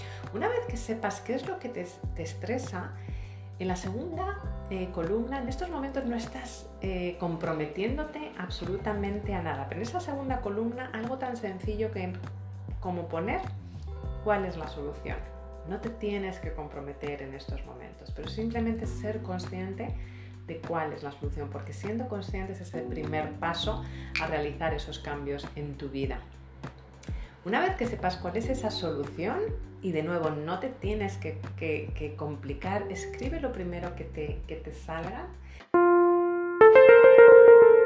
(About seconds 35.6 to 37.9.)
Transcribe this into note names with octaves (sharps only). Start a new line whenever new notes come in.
F4
A4
C5
A#4
C5
A#4
C5
A#4
A#4
A4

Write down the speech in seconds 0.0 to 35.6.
Una vez que sepas qué es lo que te, te estresa, en la segunda eh, columna, en estos momentos no estás eh, comprometiéndote absolutamente a nada, pero en esa segunda columna algo tan sencillo que, como poner cuál es la solución. No te tienes que comprometer en estos momentos, pero simplemente ser consciente de cuál es la solución, porque siendo conscientes es el primer paso a realizar esos cambios en tu vida. Una vez que sepas cuál es esa solución, y de nuevo no te tienes que, complicar, escribe lo primero que te, te salga